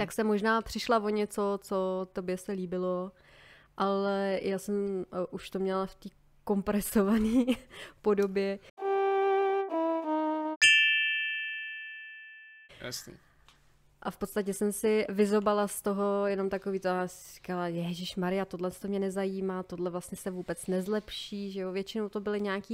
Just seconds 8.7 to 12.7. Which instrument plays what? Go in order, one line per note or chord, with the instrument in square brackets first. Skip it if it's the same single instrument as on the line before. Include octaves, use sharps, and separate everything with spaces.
[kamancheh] G4
E4
D#4
[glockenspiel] A6 D7 E7 F7 G7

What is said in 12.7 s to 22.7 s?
Jasný. A v podstatě jsem si vyzobala z toho jenom takový to, a říkala, Ježíš Maria, tohle to mě nezajímá, tohle vlastně se vůbec nezlepší, že jo, většinou to byly nějaký